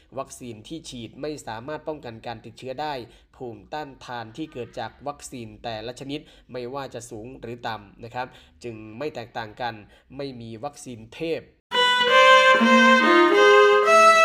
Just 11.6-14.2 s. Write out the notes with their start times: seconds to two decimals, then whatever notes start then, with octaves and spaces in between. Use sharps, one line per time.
11.73 B4
12.09 C5 D5
12.57 A#3 C5
13.02 D#4 F4
13.31 G#4 C5
13.84 E5